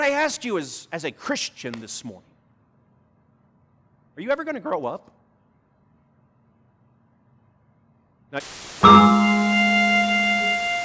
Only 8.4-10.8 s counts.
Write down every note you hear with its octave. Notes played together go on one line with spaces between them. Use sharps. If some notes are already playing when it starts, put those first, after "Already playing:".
G#3 F4 G#4 F5 A#5 D6 E6